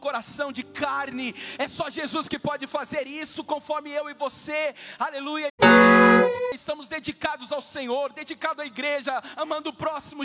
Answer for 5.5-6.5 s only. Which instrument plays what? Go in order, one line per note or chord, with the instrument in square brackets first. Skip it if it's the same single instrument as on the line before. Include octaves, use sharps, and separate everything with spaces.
[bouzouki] F#3 [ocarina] A#3 [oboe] G#4 [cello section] B4